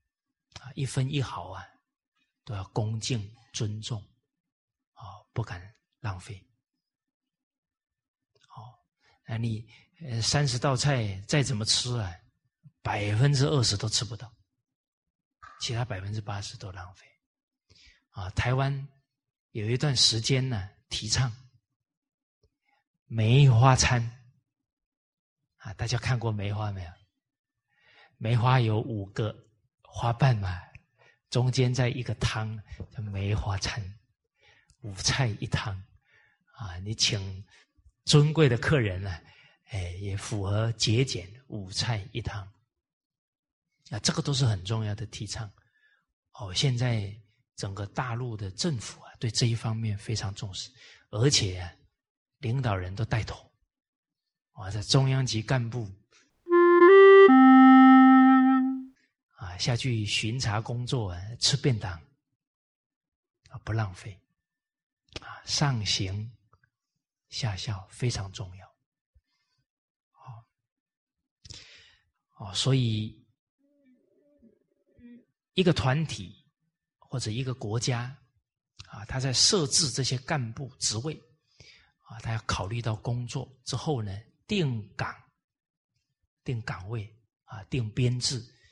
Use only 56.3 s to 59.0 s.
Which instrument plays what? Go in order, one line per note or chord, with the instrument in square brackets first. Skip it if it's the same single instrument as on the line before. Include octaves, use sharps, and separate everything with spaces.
[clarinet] F4
F4
G4
C4